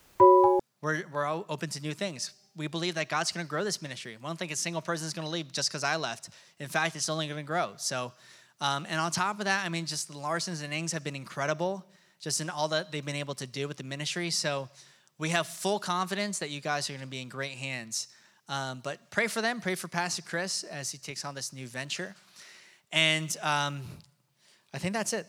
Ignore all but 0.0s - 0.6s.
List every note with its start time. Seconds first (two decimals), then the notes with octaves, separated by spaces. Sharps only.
0.20 F#4 C#5 B5
0.44 G#5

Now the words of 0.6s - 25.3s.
we're, we're open to new things. We believe that god's going to grow this ministry. We don't think a single person is going to leave just because i left. In fact it's only going to grow. So um, and on top of that i mean just the larsons and ings have been incredible just in all that they've been able to do with the ministry. So we have full confidence that you guys are going to be in great hands um, but pray for them pray for pastor chris as he takes on this new venture and um, I think that's it.